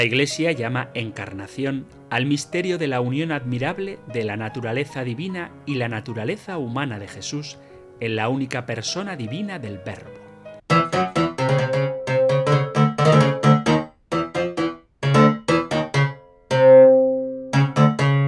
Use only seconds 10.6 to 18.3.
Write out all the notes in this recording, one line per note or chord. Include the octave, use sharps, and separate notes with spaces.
E2 E3
F#2 F#3
E2 E3
C3
C#3
C3
C#3
C3
C#3
D3
C#3
D2 D3
D3
D#3
D2 D3
C#3
D2 D3
D#2 D#3
E2 E3
F2 F3
E2 E3
C#3
D2 D3
E2 E3
D#2 D#3
C#3
C3
C#3
D2 D3
C#3